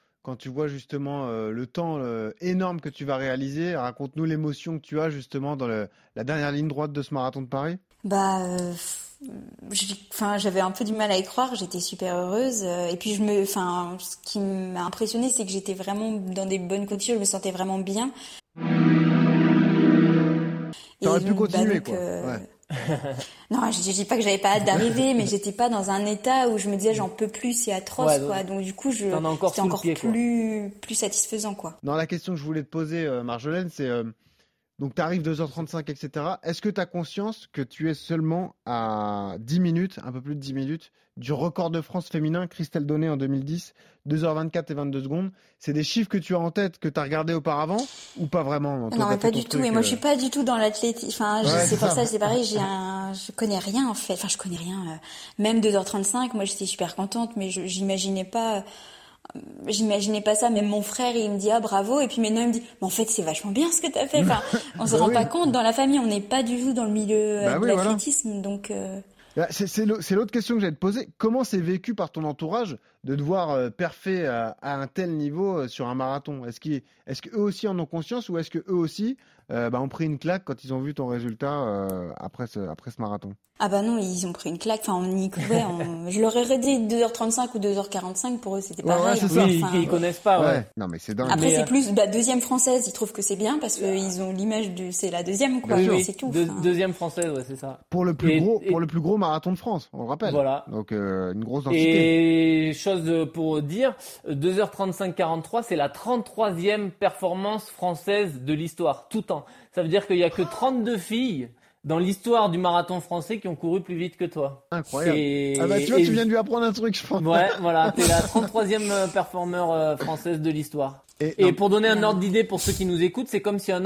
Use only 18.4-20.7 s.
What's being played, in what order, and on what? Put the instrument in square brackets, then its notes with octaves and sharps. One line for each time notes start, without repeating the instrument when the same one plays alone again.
[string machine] E3 G3 A#3 B3 D#4 E4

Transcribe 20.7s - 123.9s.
Et pu continuer bah, quoi. euh, non je, dis pas que j'avais pas hâte d'arriver mais j'étais pas dans un état où je me disais j'en peux plus c'est atroce quoi. donc du coup je c'était encore plus plus satisfaisant quoi. Non la question que je voulais te poser euh, Marjolaine c'est donc tu arrives 2h35, etc. Est-ce que tu as conscience que tu es seulement à 10 minutes, un peu plus de 10 minutes, du record de France féminin, Christelle Donné en 2010, 2h24 et 22 secondes? C'est des chiffres que tu as en tête, que tu as regardé auparavant, ou pas vraiment Non, pas du tout. Et moi, je suis euh, pas du tout dans l'athlétisme. Enfin, c'est pour ça, c'est pareil, j'ai un... je connais rien en fait. Enfin, je connais rien. Euh, même 2h35, moi j'étais super contente, mais j'imaginais pas j'imaginais pas ça même mon frère il me dit ah bravo. Et puis maintenant il me dit mais en fait c'est vachement bien ce que tu as fait. Enfin on se bah rend pas compte dans la famille on n'est pas du tout dans le milieu bah de l'athlétisme donc euh... Bah, c'est l'autre question que j'allais te poser. Comment c'est vécu par ton entourage de devoir euh, perfer à, un tel niveau euh, sur un marathon? Est-ce qu'eux est qu'eux aussi en ont conscience ou est-ce que eux aussi euh, bah, ont pris une claque quand ils ont vu ton résultat après ce après ce marathon? Ah bah non, ils ont pris une claque. Enfin, on y courait. je leur ai dit 2h35 ou 2h45 pour eux, c'était pareil. Ouais, ça. ils, connaissent pas. Ouais. Non mais c'est dingue. Après c'est plus bah, deuxième française. Ils trouvent que c'est bien parce qu'ils ont l'image de c'est la deuxième quoi. c'est tout. Deuxième française, ouais, c'est ça. Pour le plus gros pour le plus gros marathon de France, on le rappelle. Voilà. Donc euh, une grosse densité. Et chose pour dire, 2h35-43, c'est la 33e performance française de l'histoire, tout temps. Ça veut dire qu'il y a que 32 filles dans l'histoire du marathon français qui ont couru plus vite que toi. Incroyable. Ah bah tu vois, tu viens de lui apprendre un truc, je pense. Ouais, voilà, t'es la 33e performeur euh, française de l'histoire. Et, pour donner un ordre d'idée pour ceux qui nous écoutent, c'est comme si un